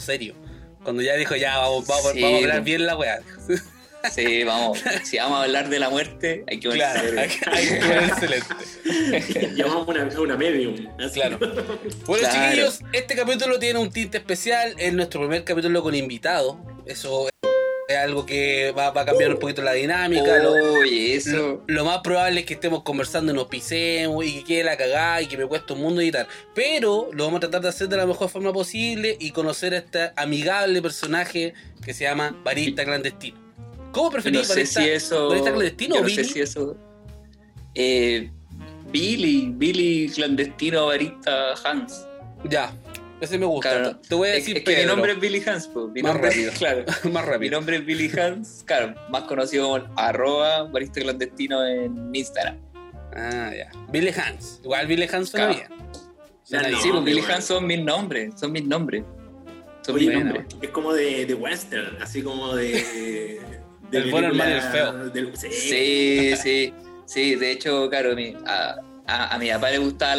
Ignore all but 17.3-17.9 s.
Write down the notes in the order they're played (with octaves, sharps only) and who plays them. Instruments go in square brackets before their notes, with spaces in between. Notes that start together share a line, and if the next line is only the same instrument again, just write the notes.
[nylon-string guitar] C5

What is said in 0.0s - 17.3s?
serio. Cuando ya dijo, ya, vamos, vamos, Sí, vamos a hablar bien la weá. Sí, vamos. Si vamos a hablar de la muerte, hay que ver Claro, hay, que- hay que poner excelente. Llamamos una, una medium. así. Claro. Bueno, Claro. chiquillos, este capítulo tiene un tinte especial. Es nuestro primer capítulo con invitado. Eso